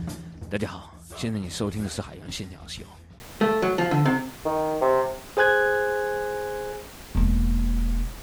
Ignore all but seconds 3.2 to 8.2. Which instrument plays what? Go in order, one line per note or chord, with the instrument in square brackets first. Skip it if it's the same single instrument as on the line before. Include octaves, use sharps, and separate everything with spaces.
[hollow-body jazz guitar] A3
F#3
F3
D3
C3
[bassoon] D#3
C3
[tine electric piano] G#4 C5 G#5 F#6 G#6
[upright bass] E1 A#3